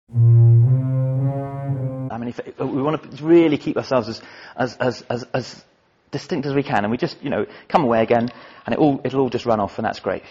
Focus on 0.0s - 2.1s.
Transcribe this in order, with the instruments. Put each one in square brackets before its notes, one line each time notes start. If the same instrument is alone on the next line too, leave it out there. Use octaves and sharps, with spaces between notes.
[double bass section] A#2
C3
C#3
C3